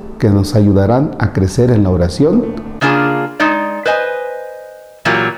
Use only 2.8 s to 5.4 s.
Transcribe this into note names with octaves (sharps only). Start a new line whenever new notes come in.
C#3 A#3 D4 F4 G#4
G#3 D#4 D5
B4 C5 D#5 G#5
A#2 E3 F#3 A#3 F4 G4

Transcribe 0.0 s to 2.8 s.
que nos ayudarán a crecer en la oración